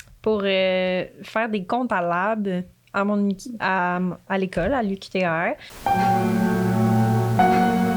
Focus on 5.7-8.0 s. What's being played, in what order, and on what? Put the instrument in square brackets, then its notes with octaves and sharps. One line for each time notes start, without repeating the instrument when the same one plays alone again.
[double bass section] A#2 F#3 A3 [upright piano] G5
[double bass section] A2 F#3 A#3 [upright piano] F#5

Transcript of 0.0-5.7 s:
pour euh, faire des comptes à lab à, mon, à, à l'école, à l'UQTR.